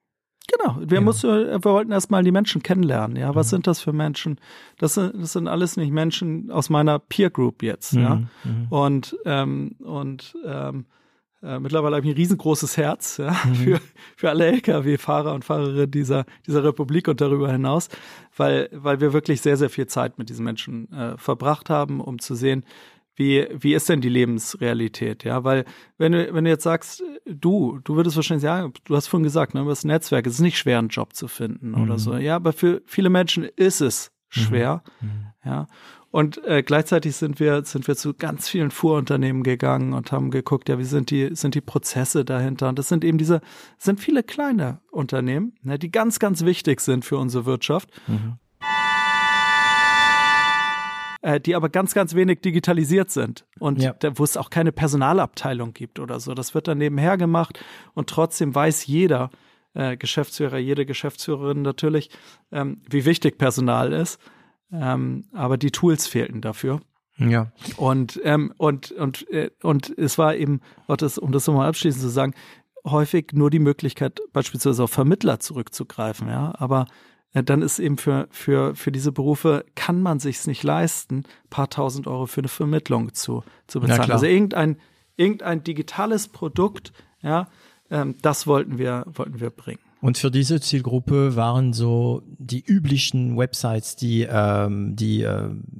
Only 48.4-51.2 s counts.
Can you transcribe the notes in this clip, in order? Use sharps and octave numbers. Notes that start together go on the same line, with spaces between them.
A5 B5 D6 F#6 A6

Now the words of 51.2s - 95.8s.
äh, die aber ganz ganz wenig digitalisiert sind und ja. da, wo es auch keine Personalabteilung gibt oder so. Das wird dann nebenher gemacht und trotzdem weiß jeder äh, Geschäftsführer, jede Geschäftsführerin natürlich, ähm, wie wichtig Personal ist. Ähm, aber die Tools fehlten dafür. Ja. Und, ähm, und, und, äh, und es war eben, das, um das nochmal abschließend zu sagen, häufig nur die Möglichkeit, beispielsweise auf Vermittler zurückzugreifen, ja. Aber äh, dann ist eben für, für, für diese Berufe kann man sich's nicht leisten, paar tausend Euro für eine Vermittlung zu, zu bezahlen. Also irgendein, irgendein digitales Produkt, ja, ähm, das wollten wir, wollten wir bringen. Und für diese Zielgruppe waren so die üblichen Websites, die ähm, die äh,